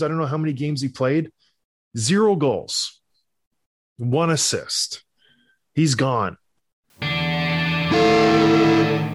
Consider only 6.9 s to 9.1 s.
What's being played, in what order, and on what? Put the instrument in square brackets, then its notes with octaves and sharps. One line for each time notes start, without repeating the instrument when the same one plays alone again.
[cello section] E2 [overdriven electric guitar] D3 D4
[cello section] A2 D#3 [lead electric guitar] E4 F5 [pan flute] A4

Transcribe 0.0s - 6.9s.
I don't know how many games he played. Zero goals, one assist. He's gone.